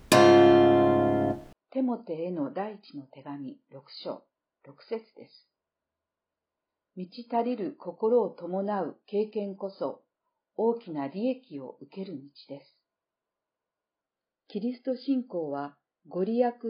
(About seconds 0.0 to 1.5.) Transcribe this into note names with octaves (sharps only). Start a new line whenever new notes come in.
G#2 C#3 A3 F4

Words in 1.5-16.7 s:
テモテへの第一の手紙6章 6節です。満ち足りる心を伴う経験こそ大きな利益を受ける道です。キリスト信仰はご利益